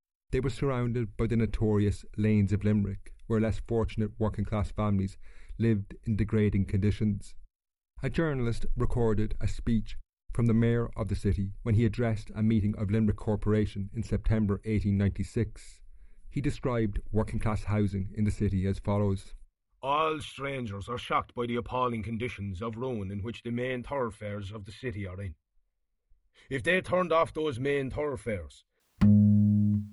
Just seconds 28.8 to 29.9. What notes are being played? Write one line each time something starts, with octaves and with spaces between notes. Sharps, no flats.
G#2